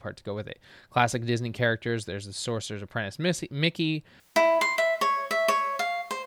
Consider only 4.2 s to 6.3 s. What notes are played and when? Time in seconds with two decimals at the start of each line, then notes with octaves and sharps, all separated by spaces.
4.36 E4
4.61 C6
4.78 E5
5.01 C#5
5.31 E5
5.48 C#5
5.79 F5
6.11 C5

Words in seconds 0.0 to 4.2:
part to go with it. Classic Disney characters there's the Sorcerer's Apprentice Mickey,